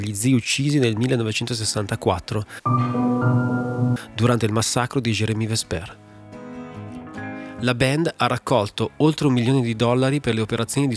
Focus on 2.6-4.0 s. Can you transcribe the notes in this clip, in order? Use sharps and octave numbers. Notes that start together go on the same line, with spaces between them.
B2 D6
B3
B2 F6
B3
B2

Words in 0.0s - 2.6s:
agli zii uccisi nel 1964